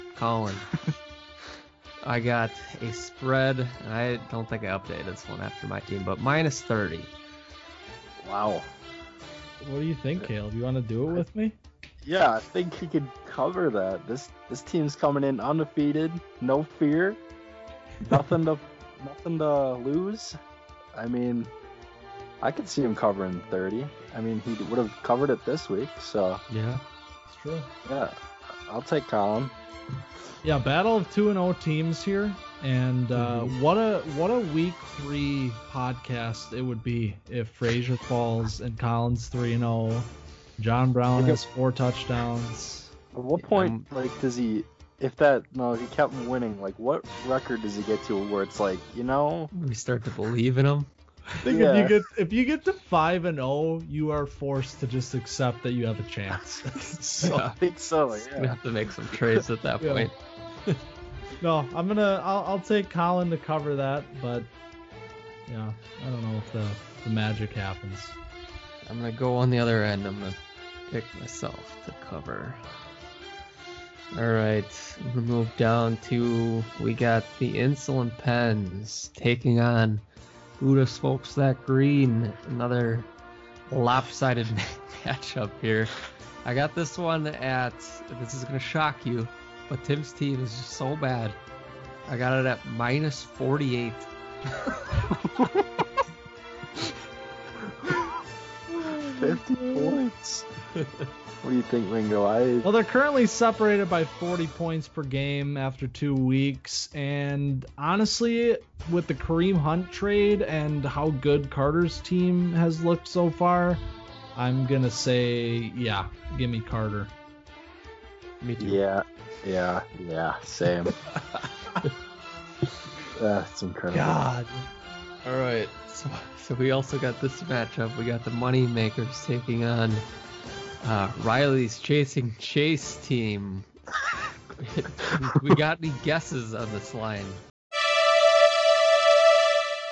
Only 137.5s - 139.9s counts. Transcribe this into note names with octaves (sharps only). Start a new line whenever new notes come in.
D5 E5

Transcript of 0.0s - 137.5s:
Colin. I got a spread, and I don't think I updated this one after my team, but minus 30. Wow. What do you think, Caleb? You want to do it with me? Yeah, I think he could cover that. This this team's coming in undefeated, no fear, nothing to nothing to lose. I mean, I could see him covering thirty. I mean, he would have covered it this week, so Yeah. It's true. yeah, I'll take Colin. Yeah, battle of two and O teams here, and uh, Mhm. what a what a week three podcast it would be if Frazier falls and Colin's three and zero, John Brown has four touchdowns. At what Um, point, like, does he? If that no, he kept winning. Like, what record does he get to where it's like, you know, We start to believe in him? I think Yeah. if you get if you get to five and zero, you are forced to just accept that you have a chance. so, I think so. Gonna Yeah. have to make some trades at that Yeah. point. No, I'm gonna I'll, I'll take Colin to cover that, but yeah, I don't know if the the magic happens. I'm gonna go on the other end. I'm gonna pick myself to cover. All right, I'm gonna move down to we got the insulin pens taking on Buddha smokes that green. Another lopsided matchup here. I got this one at. This is gonna shock you, but Tim's team is just so bad. I got it at minus 48. Fifty points. what do you think, Ringo? I Well, they're currently separated by 40 points per game after two weeks. And honestly, with the Kareem Hunt trade and how good Carter's team has looked so far, I'm going to say, yeah, give me Carter. Me too. yeah, yeah, yeah. Same. That's incredible. God. All right. So, so we also got this matchup. We got the money makers taking on uh, Riley's chasing chase team. we got any guesses on this line?